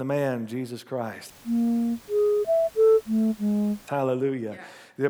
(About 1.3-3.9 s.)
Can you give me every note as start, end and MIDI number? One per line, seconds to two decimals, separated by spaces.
1.46 1.93 58
2.09 2.46 68
2.47 2.67 76
2.76 2.96 69
3.07 3.31 57
3.39 3.72 56